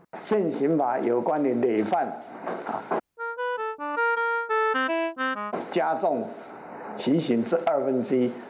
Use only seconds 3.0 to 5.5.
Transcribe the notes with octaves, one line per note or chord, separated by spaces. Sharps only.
A#4
B4
A4
D4
A#4
A#4
A4
C4
E4
C4
G#3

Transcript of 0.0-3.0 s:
：“现刑法有关的累犯啊，